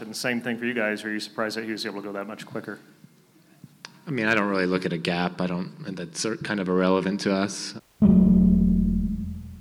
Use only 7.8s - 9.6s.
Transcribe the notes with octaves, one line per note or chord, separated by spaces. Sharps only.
E1 F#3 G#3 A3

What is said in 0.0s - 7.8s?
And the same thing for you guys, are you surprised that he was able to go that much quicker? I mean, I don't really look at a gap. I don't, that's kind of irrelevant to us.